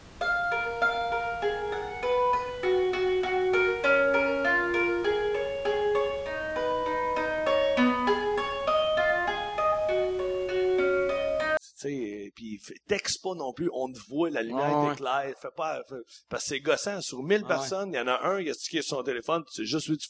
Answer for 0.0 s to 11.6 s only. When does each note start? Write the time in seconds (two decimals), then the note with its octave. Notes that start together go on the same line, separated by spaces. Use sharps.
0.21 F5
0.52 A#4
0.82 F5
1.12 A#4
1.42 G#4
1.72 F#5
2.03 B4
2.33 B4
2.63 F#4
2.93 F#4
3.23 F#4
3.53 A#4
3.84 C#4
4.14 A#4
4.45 F4
4.74 A#4
5.04 G#4
5.35 C#5
5.65 G#4
5.95 C#5
6.26 D#4
6.56 B4
6.86 D#4
7.16 D#4
7.46 C#5
7.77 B3
8.07 G#4
8.37 C#5
8.67 D#5
8.97 F4
9.27 G#4
9.58 D#5
9.89 F#4
10.19 C#5
10.49 F#4
10.78 C#4
11.09 D#5
11.40 D#4